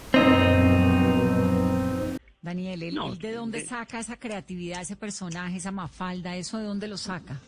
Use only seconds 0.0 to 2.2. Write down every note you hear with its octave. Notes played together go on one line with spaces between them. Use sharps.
A#1 F#2 B2 C4 D#4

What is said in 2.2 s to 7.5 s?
Daniel, ¿Él, No, él de dónde de- saca esa creatividad, ese personaje, esa Mafalda, eso de dónde lo saca?